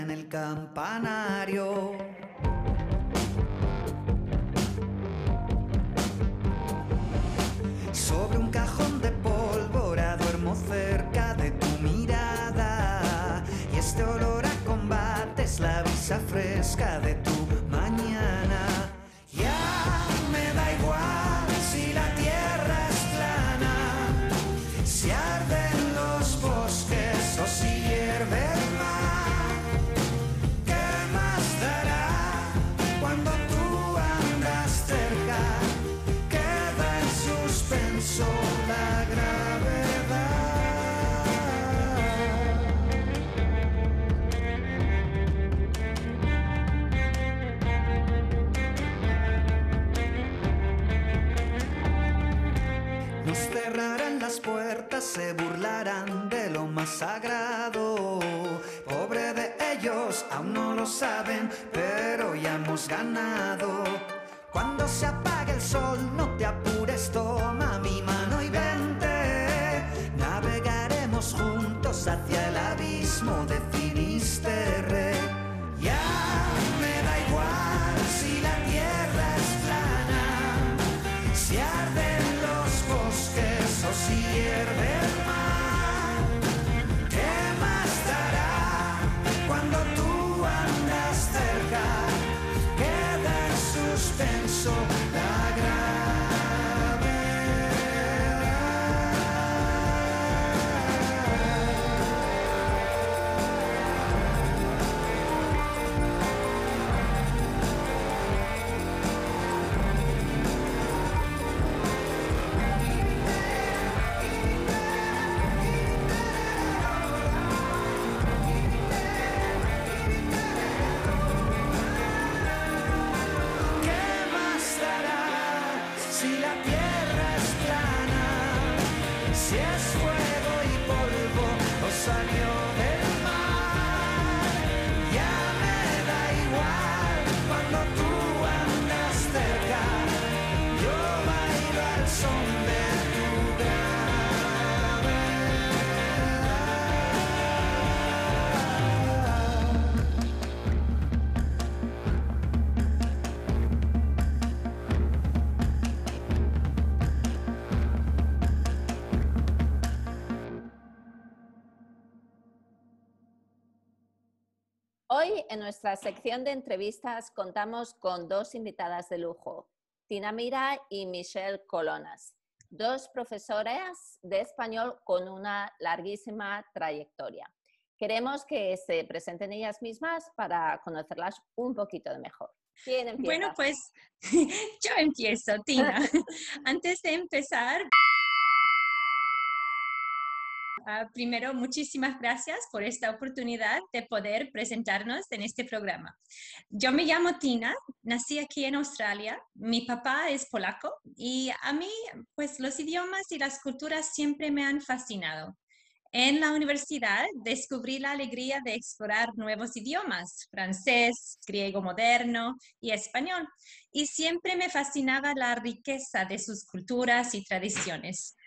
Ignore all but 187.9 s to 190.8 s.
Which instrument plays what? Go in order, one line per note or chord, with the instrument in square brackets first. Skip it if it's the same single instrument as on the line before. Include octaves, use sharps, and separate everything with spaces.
[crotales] D6 E6 C7 C#7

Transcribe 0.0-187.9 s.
en el campanario. Sobre un cajón pólvora duermo cerca de tu mirada y este olor a combate es la brisa fresca de tu mañana. En nuestra sección de entrevistas contamos con dos invitadas de lujo, Tina Mira y Michelle Colonas, dos profesoras de español con una larguísima trayectoria. Queremos que se presenten ellas mismas para conocerlas un poquito de mejor. ¿Quién empieza? Bueno, pues yo empiezo, Tina. Antes de empezar,